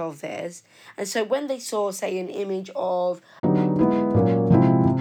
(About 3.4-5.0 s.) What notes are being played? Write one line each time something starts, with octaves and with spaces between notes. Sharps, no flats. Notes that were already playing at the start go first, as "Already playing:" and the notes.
D3 F#3 B3 D#4 G4
G#3 B3 E4
A#2 F#3 A#3 C#4
C3 F3 G#3 C4 E4
C3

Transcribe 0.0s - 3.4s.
of theirs. And so when they saw, say, an image of